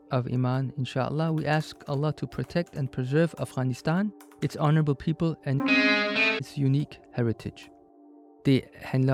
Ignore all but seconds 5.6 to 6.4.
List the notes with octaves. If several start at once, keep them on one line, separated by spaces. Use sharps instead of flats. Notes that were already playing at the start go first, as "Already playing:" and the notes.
Already playing: C4 C#4
G#3
A3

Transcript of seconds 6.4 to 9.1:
its unique heritage. Det handler